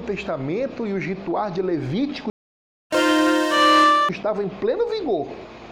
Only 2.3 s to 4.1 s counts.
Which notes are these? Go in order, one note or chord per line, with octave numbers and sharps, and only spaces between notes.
D#4 F4 C5
D5